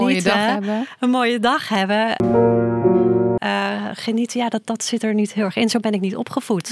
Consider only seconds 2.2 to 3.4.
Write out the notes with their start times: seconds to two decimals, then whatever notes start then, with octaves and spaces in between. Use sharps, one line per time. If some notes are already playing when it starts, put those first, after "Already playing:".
Already playing: A#2 F#3
2.34 A#4
2.82 A#2 F#3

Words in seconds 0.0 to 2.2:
mooie dag hebben. Een mooie dag hebben.